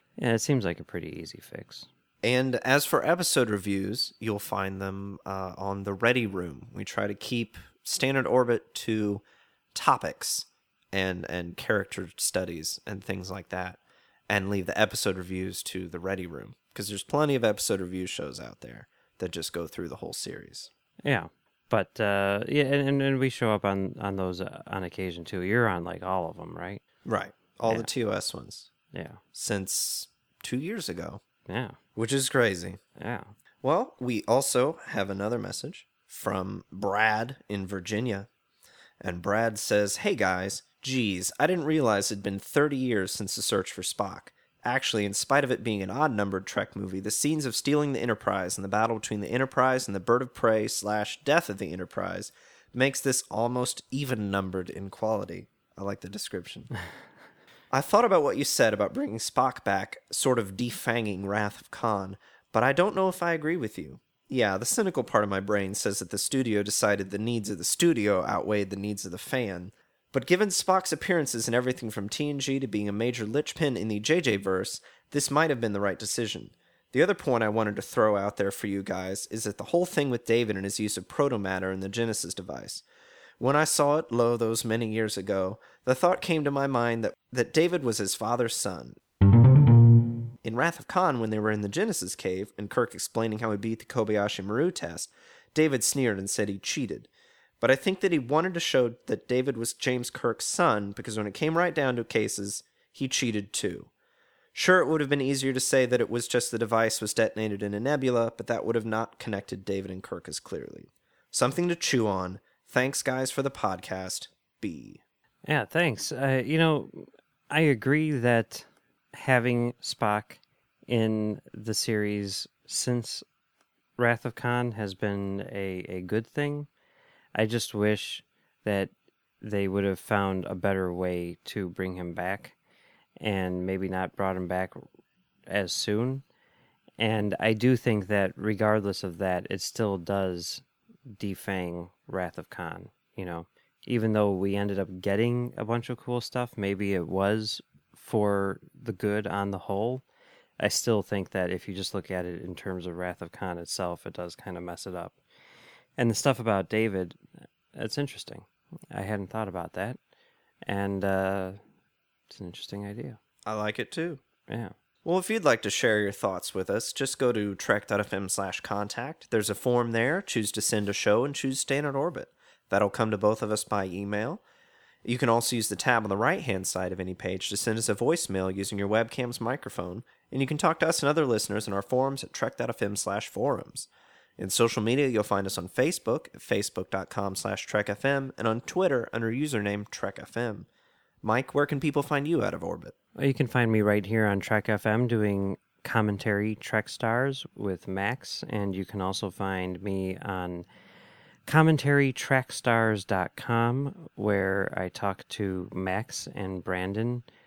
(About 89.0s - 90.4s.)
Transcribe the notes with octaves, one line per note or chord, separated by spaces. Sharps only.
G2
A#2
C3
D3
A#2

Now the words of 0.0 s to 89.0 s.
Yeah, it seems like a pretty easy fix. And as for episode reviews, you'll find them uh, on the Ready Room. We try to keep Standard Orbit to topics and and character studies and things like that, and leave the episode reviews to the Ready Room because there's plenty of episode review shows out there that just go through the whole series. Yeah, but uh, yeah, and, and we show up on on those uh, on occasion too. You're on like all of them, right? Right, all Yeah. the TOS ones. Yeah. since two years ago. Yeah. which is crazy. Yeah. Well, we also have another message from Brad in Virginia. And Brad says, Hey guys, geez, I didn't realize it'd been 30 years since the search for Spock. Actually, in spite of it being an odd numbered Trek movie, the scenes of stealing the Enterprise and the battle between the Enterprise and the Bird of Prey slash Death of the Enterprise makes this almost even numbered in quality. I like the description. I thought about what you said about bringing Spock back, sort of defanging Wrath of Khan, but I don't know if I agree with you. Yeah, the cynical part of my brain says that the studio decided the needs of the studio outweighed the needs of the fan. But given Spock's appearances in everything from TNG to being a major linchpin in the JJ verse, this might have been the right decision. The other point I wanted to throw out there for you guys is that the whole thing with David and his use of protomatter in the Genesis device. When I saw it, lo, those many years ago, the thought came to my mind that, that David was his father's son.